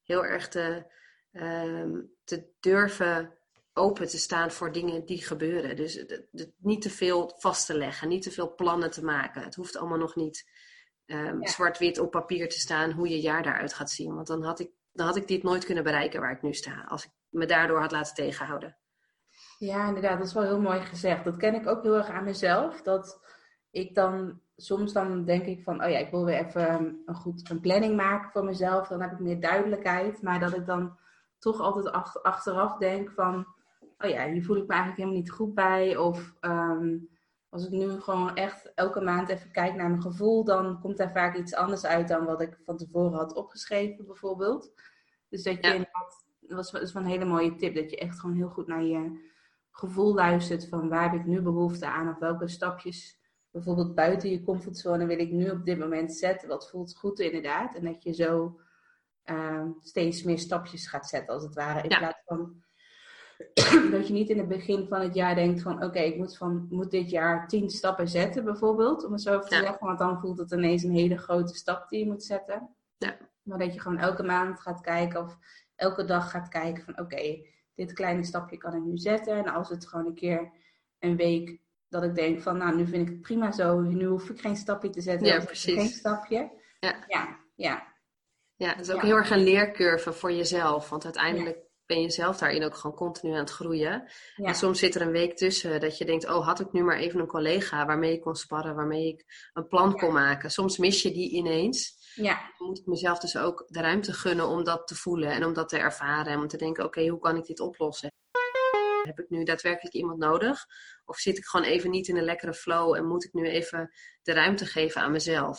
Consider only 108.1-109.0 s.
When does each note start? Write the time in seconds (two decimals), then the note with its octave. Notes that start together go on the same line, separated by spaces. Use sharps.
108.35 B4
108.55 C5
108.74 G#4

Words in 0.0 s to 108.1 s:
Heel erg te Ehm, te durven open te staan voor dingen die gebeuren. Dus niet te veel vast te leggen, niet te veel plannen te maken. Het hoeft allemaal nog niet um, zwart-wit op papier te staan hoe je jaar daaruit gaat zien. Want dan had, ik, dan had ik dit nooit kunnen bereiken waar ik nu sta, als ik me daardoor had laten tegenhouden. Ja, inderdaad, dat is wel heel mooi gezegd. Dat ken ik ook heel erg aan mezelf. Dat ik dan soms dan denk ik van, oh ja, ik wil weer even een goed een planning maken voor mezelf. Dan heb ik meer duidelijkheid. Maar dat ik dan toch altijd achteraf denk van, oh ja, hier voel ik me eigenlijk helemaal niet goed bij. Of ehm, als ik nu gewoon echt elke maand even kijk naar mijn gevoel, dan komt daar vaak iets anders uit dan wat ik van tevoren had opgeschreven, bijvoorbeeld. Dus dat je dat was, was een hele mooie tip, dat je echt gewoon heel goed naar je gevoel luistert van waar heb ik nu behoefte aan of welke stapjes bijvoorbeeld buiten je comfortzone wil ik nu op dit moment zetten. Wat voelt goed inderdaad. En dat je zo Ehm, steeds meer stapjes gaat zetten, als het ware. In plaats van dat je niet in het begin van het jaar denkt van oké, ik moet, van, moet dit jaar tien stappen zetten bijvoorbeeld, om het zo te zeggen. Want dan voelt het ineens een hele grote stap die je moet zetten. Ja. Maar dat je gewoon elke maand gaat kijken of elke dag gaat kijken van oké, dit kleine stapje kan ik nu zetten. En als het gewoon een keer een week dat ik denk van nou, nu vind ik het prima zo, nu hoef ik geen stapje te zetten. Ja, precies. Geen stapje. Ja. ja, ja. Ja, het is ook heel erg een leercurve voor jezelf. Want uiteindelijk ben je zelf daarin ook gewoon continu aan het groeien. En soms zit er een week tussen dat je denkt, oh, had ik nu maar even een collega waarmee ik kon sparren, waarmee ik een plan kon maken. Soms mis je die ineens. Ja. Dan moet ik mezelf dus ook de ruimte gunnen om dat te voelen en om dat te ervaren. En om te denken, oké, hoe kan ik dit oplossen?